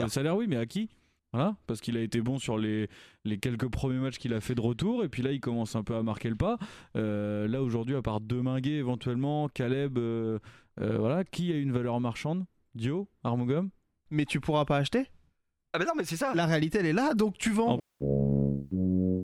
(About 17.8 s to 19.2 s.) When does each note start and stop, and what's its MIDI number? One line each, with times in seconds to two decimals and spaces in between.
18.01 18.60 37
18.72 19.19 42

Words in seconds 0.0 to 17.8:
Pour le salaire, oui, mais à qui? Voilà, parce qu'il a été bon sur les, les quelques premiers matchs qu'il a fait de retour, et puis là il commence un peu à marquer le pas. Euh, là aujourd'hui, à part Deminguet éventuellement, Caleb, euh, euh, voilà, qui a une valeur marchande? Dio, Armogum? Mais tu pourras pas acheter? Ah ben non mais c'est ça. La réalité elle est là, donc tu vends.